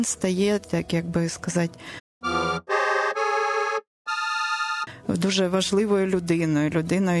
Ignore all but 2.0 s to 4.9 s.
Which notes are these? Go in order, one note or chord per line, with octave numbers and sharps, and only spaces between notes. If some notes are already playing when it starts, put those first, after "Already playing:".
E2 F3 B3 D6 F6
G4 G#4 C5 C#5 D#5 A5
G#4 A4 C#5 G#5
A5 D#6 F6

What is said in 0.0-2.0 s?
стає, так як би сказати,